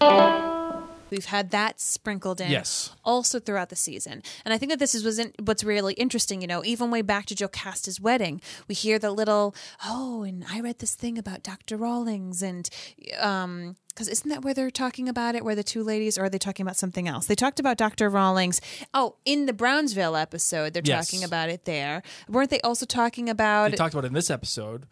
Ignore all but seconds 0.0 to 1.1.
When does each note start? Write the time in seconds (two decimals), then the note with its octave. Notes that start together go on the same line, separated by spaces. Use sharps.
0.01 D4
0.10 G3
0.18 E4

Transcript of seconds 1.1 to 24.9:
We've had that sprinkled in Yes. also throughout the season. And I think that this is was in, what's really interesting, you know, even way back to Joe Jocasta's wedding, we hear the little, oh, and I read this thing about Dr. Rawlings and um because isn't that where they're talking about it? Where the two ladies, or are they talking about something else? They talked about Dr. Rawlings. Oh, in the Brownsville episode, they're Yes. talking about it there. Weren't they also talking about They talked about it in this episode.